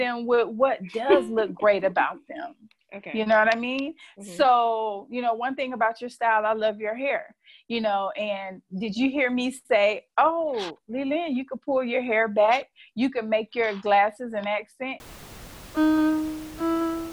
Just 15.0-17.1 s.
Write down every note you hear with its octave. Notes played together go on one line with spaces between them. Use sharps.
D#4
E4